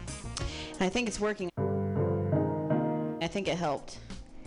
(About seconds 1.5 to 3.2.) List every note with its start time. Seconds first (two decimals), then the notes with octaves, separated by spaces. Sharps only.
1.57 G2 D3 G3
1.95 G2 D3 F3
2.32 D#3 G#3 D#4
2.70 D#3 A#3 F4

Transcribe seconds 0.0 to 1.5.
And I think it's working.